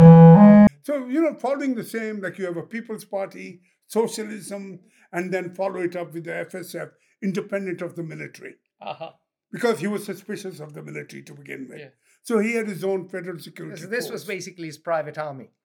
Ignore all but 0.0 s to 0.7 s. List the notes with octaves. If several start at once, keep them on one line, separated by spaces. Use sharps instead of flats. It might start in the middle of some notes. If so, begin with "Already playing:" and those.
Already playing: E3
G#3